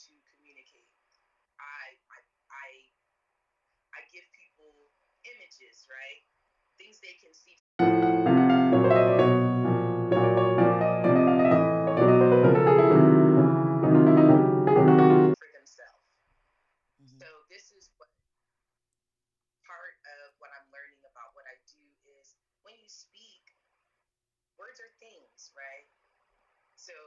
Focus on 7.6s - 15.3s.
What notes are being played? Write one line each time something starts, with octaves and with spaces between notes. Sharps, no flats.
A2 F3 F#5
F#5
C3 F3 F5
F#5
F5
A#2 F#3 C#5
C5
E5
D#5
D5
B2 F#3 C#5
A#2 F3
A#2 F#3 C#5
D5
C#5
A#2 F3 D5
D#5
C3 F3 D5
D#5
F5
D#5
E5
A2 E3 D#5
C#5
B2 F#3 D5
D#5
C5
B4
C#3 F3 A#4
A4
G#4
E4
C3 D#3 F#3
C#3 E3
C3 D#3 F#3 D#4
F4
E4
D#4
C#3 F#3 G4
G#4
C3 D#3 F#3 G4
F#4
F#4
F4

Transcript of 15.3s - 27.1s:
for themselves Mm-hmm. So this is what part of what I'm learning about what I do is when you speak, words are things, right? So